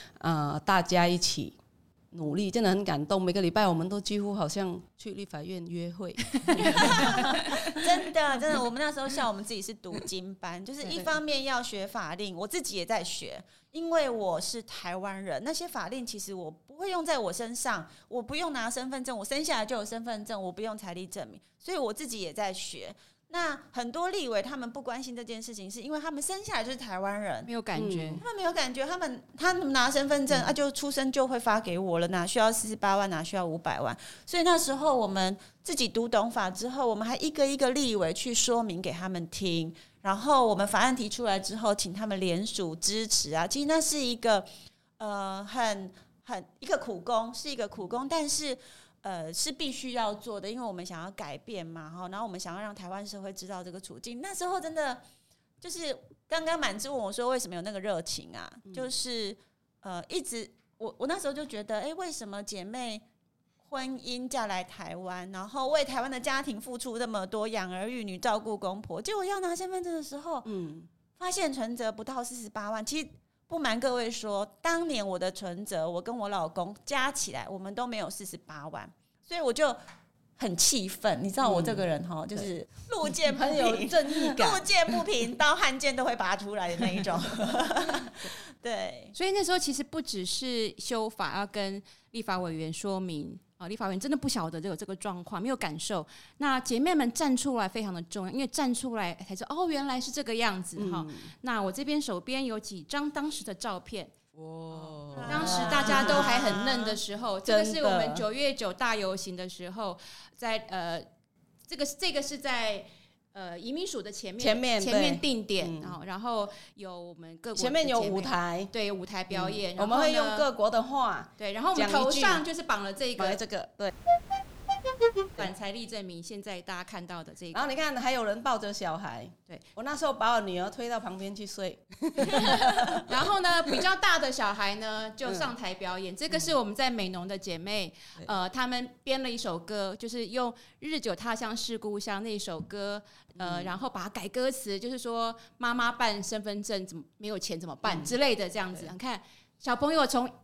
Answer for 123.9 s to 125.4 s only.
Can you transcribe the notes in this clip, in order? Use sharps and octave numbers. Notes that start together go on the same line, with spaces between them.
F5
G5
G5
C5
A#4
G4